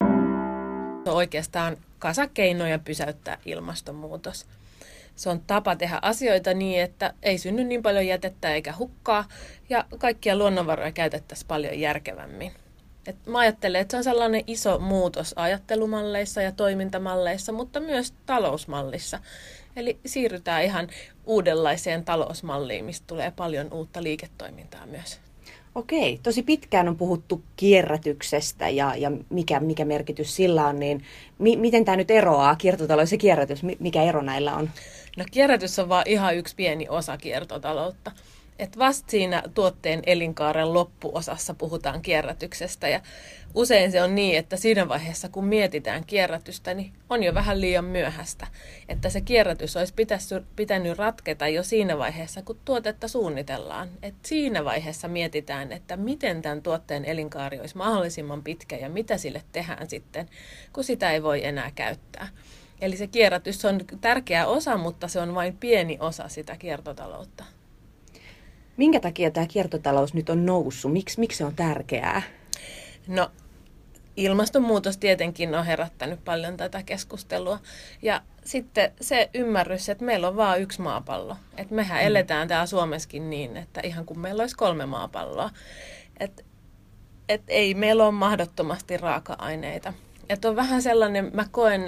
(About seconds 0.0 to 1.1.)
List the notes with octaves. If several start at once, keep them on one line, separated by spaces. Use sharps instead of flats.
C2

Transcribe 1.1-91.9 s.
on oikeastaan kasakeinoja pysäyttää ilmastonmuutos. Se on tapa tehdä asioita niin, että ei synny niin paljon jätettä eikä hukkaa ja kaikkia luonnonvaroja käytettäisiin paljon järkevämmin. Et mä ajattelen, että se on sellainen iso muutos ajattelumalleissa ja toimintamalleissa, mutta myös talousmallissa. Eli siirrytään ihan uudenlaiseen talousmalliin, mistä tulee paljon uutta liiketoimintaa myös. Okei, tosi pitkään on puhuttu kierrätyksestä ja, ja mikä, mikä merkitys sillä on, niin mi, miten tämä nyt eroaa, kiertotalous ja kierrätys, mikä ero näillä on? No kierrätys on vain ihan yksi pieni osa kiertotaloutta. Et vasta siinä tuotteen elinkaaren loppuosassa puhutaan kierrätyksestä ja usein se on niin, että siinä vaiheessa kun mietitään kierrätystä, niin on jo vähän liian myöhäistä. Että se kierrätys olisi pitänyt ratketa jo siinä vaiheessa, kun tuotetta suunnitellaan. Et siinä vaiheessa mietitään, että miten tämän tuotteen elinkaari olisi mahdollisimman pitkä ja mitä sille tehdään sitten, kun sitä ei voi enää käyttää. Eli se kierrätys on tärkeä osa, mutta se on vain pieni osa sitä kiertotaloutta. Minkä takia tämä kiertotalous nyt on noussut? Miks, miksi se on tärkeää? No, ilmastonmuutos tietenkin on herättänyt paljon tätä keskustelua. Ja sitten se ymmärrys, että meillä on vain yksi maapallo. Että mehän mm. eletään täällä Suomessakin niin, että ihan kuin meillä olisi kolme maapalloa. Että et ei meillä ole mahdottomasti raaka-aineita. Että on vähän sellainen, mä koen,